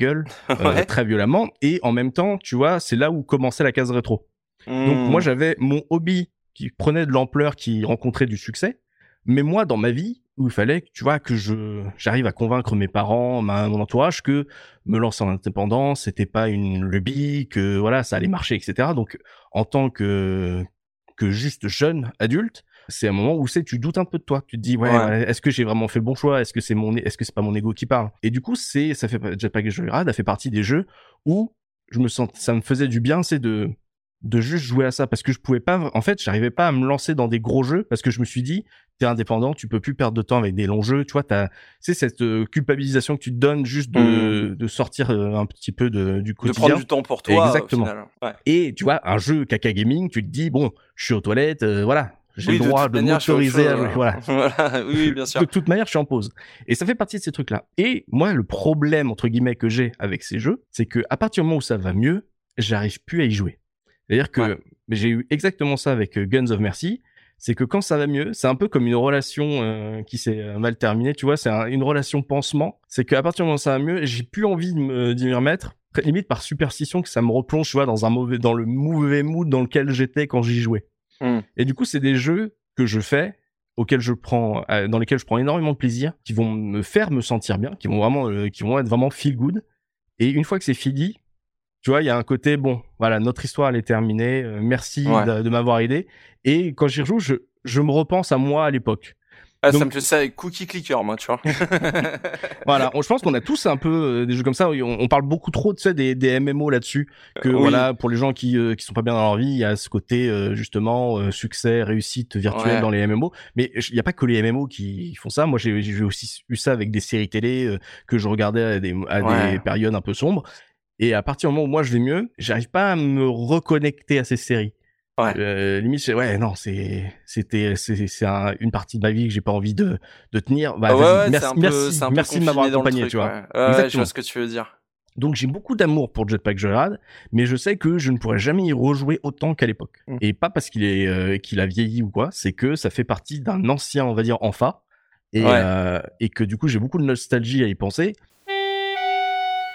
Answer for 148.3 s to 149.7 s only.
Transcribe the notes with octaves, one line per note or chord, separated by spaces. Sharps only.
G4
F#5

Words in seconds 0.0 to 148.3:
gueule Ouais. très violemment. Et en même temps tu vois c'est là où commençait la case rétro. Donc moi j'avais mon hobby qui prenait de l'ampleur, qui rencontrait du succès, mais moi dans ma vie où il fallait, tu vois, que je j'arrive à convaincre mes parents, ma, mon entourage que me lancer en indépendance, c'était pas une lubie, que voilà ça allait marcher, etc. Donc en tant que que juste jeune adulte, c'est un moment où c'est tu doutes un peu de toi. Tu te dis ouais, est-ce que j'ai vraiment fait le bon choix? Est-ce que c'est mon est-ce que c'est pas mon ego qui parle? Et du coup c'est ça fait Jetpack Joyride a fait partie des jeux où je me sens ça me faisait du bien, c'est de de juste jouer à ça parce que je pouvais pas en fait j'arrivais pas à me lancer dans des gros jeux parce que je me suis dit t'es indépendant tu peux plus perdre de temps avec des longs jeux tu vois t'as c'est cette euh, culpabilisation que tu te donnes juste de, de sortir euh, un petit peu de, du de quotidien prendre du temps pour toi. Exactement. Au final. Ouais. et tu vois un jeu caca gaming tu te dis bon je suis aux toilettes euh, voilà j'ai Oui, le de droit de m'autoriser à jouer, hein. voilà Voilà, oui, bien sûr. de toute manière, je suis en pause. Et ça fait partie de ces trucs-là. Et moi, le problème, entre guillemets, que j'ai avec ces jeux, c'est que à partir du moment où ça va mieux, j'arrive plus à y jouer. C'est-à-dire que Ouais. j'ai eu exactement ça avec euh, Guns of Mercy. C'est que quand ça va mieux, c'est un peu comme une relation euh, qui s'est euh, mal terminée, tu vois, c'est un- une relation pansement. C'est qu'à partir du moment où ça va mieux, j'ai plus envie de me- d'y remettre, limite par superstition que ça me replonge, tu vois, dans un mauvais, dans le mauvais mood dans lequel j'étais quand j'y jouais. Hmm. Et du coup, c'est des jeux que je fais, auxquels je prends, euh, dans lesquels je prends énormément de plaisir, qui vont me faire me sentir bien, qui vont vraiment, euh, qui vont être vraiment feel good. Et une fois que c'est fini, tu vois, il y a un côté bon, voilà, notre histoire elle est terminée. euh, merci Ouais. de, de m'avoir aidé. Et quand j'y rejoue, je, je me repense à moi à l'époque. Ah, Ça Donc- me fait ça avec Cookie Clicker, moi, tu vois. Voilà, on- je pense qu'on a tous un peu euh, des jeux comme ça. On, on parle beaucoup trop, tu sais, des, des MMO là-dessus. Que Oui. voilà, pour les gens qui euh, qui sont pas bien dans leur vie, il y a ce côté euh, justement euh, succès, réussite virtuelle Ouais. dans les MMO. Mais il y a pas que les MMO qui font ça. Moi, j'ai aussi eu ça avec des séries télé euh, que je regardais à des à Ouais. des périodes un peu sombres. Et à partir du moment où moi je vais mieux, j'arrive pas à me reconnecter à ces séries. Ouais. Euh, limite, c'est- ouais, non, c'est, c'était, c'est, c'est un- une partie de ma vie que j'ai pas envie de, de tenir. Bah, Ah ouais, ouais, merci, peu- merci, merci de m'avoir accompagné, truc, tu vois. Ouais, je Exactement. vois ce que tu veux dire. Donc j'ai beaucoup d'amour pour Jetpack Joyride, mais je sais que je ne pourrais jamais y rejouer autant qu'à l'époque. Mm. Et pas parce qu'il est, euh, qu'il a vieilli ou quoi, c'est que ça fait partie d'un ancien, on va dire, enfant, et, Ouais. euh, et que du coup j'ai beaucoup de nostalgie à y penser,